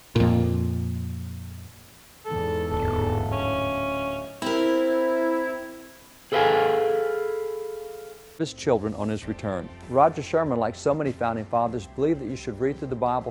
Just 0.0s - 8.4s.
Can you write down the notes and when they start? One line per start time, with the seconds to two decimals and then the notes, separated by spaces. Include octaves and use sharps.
0.16 F2 A#2
2.25 E2 G#2 A4
2.72 D1 A4
3.33 C#4
4.42 C4 E4 G4 A#4
6.32 G#4 A4 B4 D#5 F5 G#5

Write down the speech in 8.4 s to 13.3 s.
his children on his return. Roger Sherman, like so many founding fathers, believed that you should read through the Bible